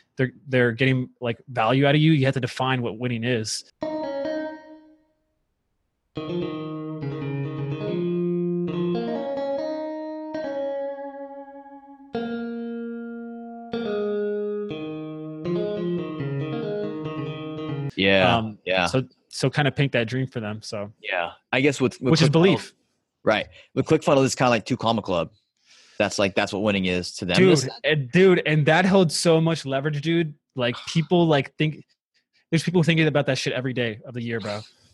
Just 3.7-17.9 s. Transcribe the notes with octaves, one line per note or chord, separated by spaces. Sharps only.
D#4
C#4
D#4
D#3
F3
D#3
C#3
D#3
C#3
D#3
C#3
D#3
G#3
F3
D#3
F3
A#3
D#4
C#4
C#4
D#4
D#4
C#4
A#3
A#3
G#3
D#3
F3
G#3
F3
D#3
C#3
D#3
A#3
G#3
D#3
D#3
C#3
D#3
D#3
C#3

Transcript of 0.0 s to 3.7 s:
they're they're getting like value out of you, you have to define what winning is.